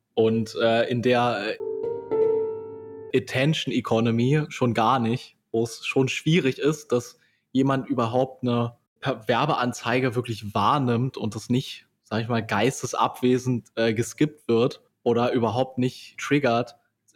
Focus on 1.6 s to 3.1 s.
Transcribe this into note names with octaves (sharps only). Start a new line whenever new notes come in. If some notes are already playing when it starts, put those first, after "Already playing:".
Already playing: G4 A4 A#4
A#4
A4
A#4